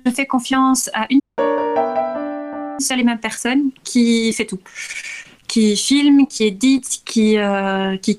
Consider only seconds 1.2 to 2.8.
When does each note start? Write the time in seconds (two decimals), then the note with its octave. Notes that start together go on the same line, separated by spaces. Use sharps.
1.38 D4 A#4 C#5
1.58 A#4
1.76 B3 E5 G5
1.96 E5 G5
2.15 D4
2.53 D4